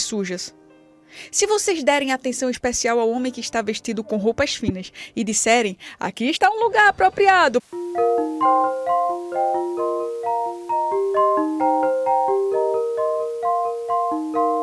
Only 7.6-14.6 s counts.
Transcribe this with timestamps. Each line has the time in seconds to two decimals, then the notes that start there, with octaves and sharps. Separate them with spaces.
7.73 F4
7.95 A#4 F5
8.18 D#4
8.41 C5 G5 C6
8.64 C5
8.86 F5 C6
9.09 F4
9.32 C5 D#5 G5
9.54 F4
9.77 A#4 D#5 C6
10.00 A#4
10.23 F5 A#5
10.46 F4
10.69 D#5 A#5
10.92 G4
11.14 D#5 C6
11.37 D#4
11.60 C5 G5 A#5
11.83 C5
12.06 G5 A#5
12.28 G4
12.52 A#4 D#5 A#5
12.74 A#4
12.97 D#5 C6
13.20 A#4
13.43 F5 C6
13.65 A#4
13.89 F5 C6
14.11 D#4
14.34 A#4 F5 C6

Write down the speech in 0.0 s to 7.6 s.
sujas. Se vocês derem atenção especial ao homem que está vestido com roupas finas e disserem, aqui está um lugar apropriado